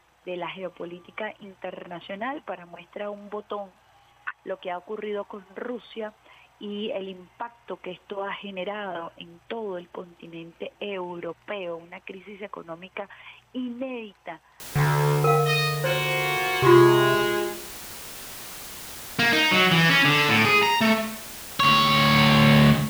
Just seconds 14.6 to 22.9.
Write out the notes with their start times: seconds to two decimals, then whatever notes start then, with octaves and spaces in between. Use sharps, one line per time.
14.76 D2 D3
15.24 A#4 F5
15.46 D#5
15.84 A#3 F4 F#4 C5
16.62 C3 G#3 F4 G4
19.19 A#3
19.33 D#4
19.51 F#3
19.71 E3
19.89 C#4
20.05 D3
20.29 A2
20.45 G#4
20.63 A#5
20.81 A3
21.60 D2 C#5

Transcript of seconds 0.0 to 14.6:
de la geopolítica internacional para muestra un botón lo que ha ocurrido con Rusia y el impacto que esto ha generado en todo el continente europeo, una crisis económica inédita,